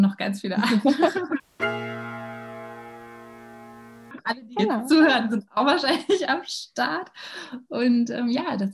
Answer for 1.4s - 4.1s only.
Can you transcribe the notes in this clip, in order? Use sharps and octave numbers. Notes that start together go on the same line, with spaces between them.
A#2 G#4 E5 F6 C7 F7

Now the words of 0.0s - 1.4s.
noch ganz viele andere.